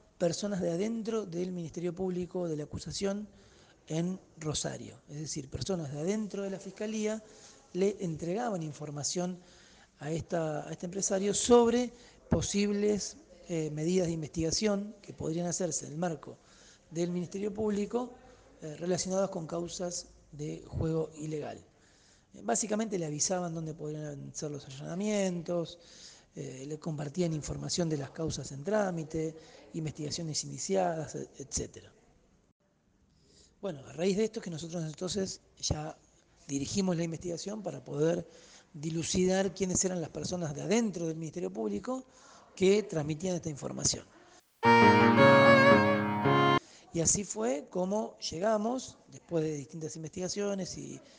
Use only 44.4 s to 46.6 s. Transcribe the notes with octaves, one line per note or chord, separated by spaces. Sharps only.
A#2 A#4
G#2
A#2
C#3 C#5
A#2
G#2
C#3 F4